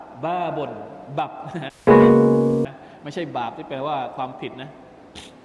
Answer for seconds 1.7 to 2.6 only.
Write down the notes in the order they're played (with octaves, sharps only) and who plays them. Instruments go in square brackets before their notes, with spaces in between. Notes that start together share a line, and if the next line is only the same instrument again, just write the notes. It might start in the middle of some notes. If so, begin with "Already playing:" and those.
[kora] C#3 G#3 B3 F#4 [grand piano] A#3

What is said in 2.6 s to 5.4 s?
ไม่ใช่บาปที่แปลว่าความผิดนะ